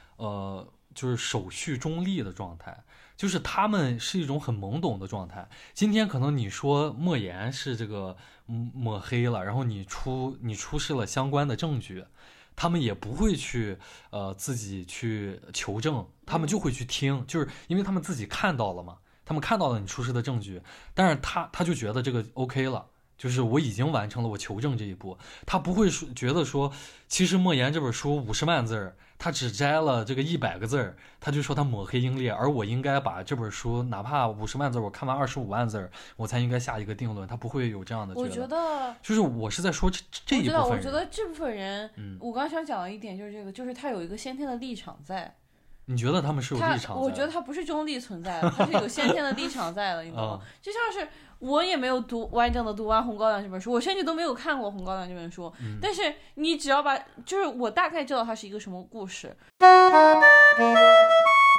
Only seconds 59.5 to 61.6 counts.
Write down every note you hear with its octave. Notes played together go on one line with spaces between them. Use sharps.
F#4
D#4
D5
A#3
E5
E5
C#6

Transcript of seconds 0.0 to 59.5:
呃，就是手续中立的状态，就是他们是一种很懵懂的状态。今天可能你说莫言是这个嗯抹黑了，然后你出你出示了相关的证据。他们也不会去，呃，自己去求证，他们就会去听，就是因为他们自己看到了嘛，他们看到了你出示的证据，但是他他就觉得这个 OK 了，就是我已经完成了我求证这一步，他不会说觉得说，其实莫言这本书五十万字儿，他只摘了这个一百个字儿，他就说他抹黑英烈，而我应该把这本书哪怕五十万字儿，我看完二十五万字儿，我才应该下一个定论，他不会有这样的我觉觉得就是我是在说这这一我知道，部分人，我觉得这部分人，嗯。我刚想讲的一点就是这个，就是他有一个先天的立场在，你觉得他们是有立场在？我觉得他不是中立存在的， 他是有先天的立场在的，你懂吗？就像是我也没有读完整的读完《红高粱》这本书，我甚至都没有看过《红高粱》这本书，但是你只要把，就是我大概知道它是一个什么故事，